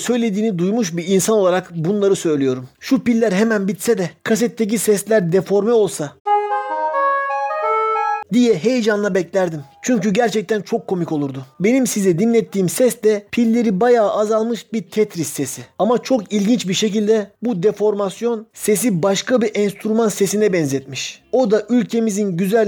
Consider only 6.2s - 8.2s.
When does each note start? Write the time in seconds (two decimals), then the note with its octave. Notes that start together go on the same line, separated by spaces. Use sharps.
6.26 G#4
6.51 C5
6.70 D#4
6.93 C#5
7.30 G#5
7.49 D#5
7.63 A4
7.95 G#5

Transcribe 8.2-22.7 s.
diye heyecanla beklerdim. Çünkü gerçekten çok komik olurdu. Benim size dinlettiğim ses de pilleri bayağı azalmış bir Tetris sesi. Ama çok ilginç bir şekilde bu deformasyon sesi başka bir enstrüman sesine benzetmiş. O da ülkemizin güzel